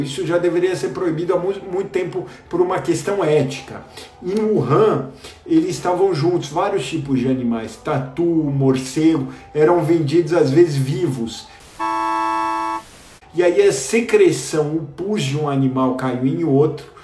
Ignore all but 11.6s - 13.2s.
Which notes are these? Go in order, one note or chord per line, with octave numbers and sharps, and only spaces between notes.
E4 A5 C#6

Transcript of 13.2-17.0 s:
E aí a secreção, o pus de um animal caiu em outro,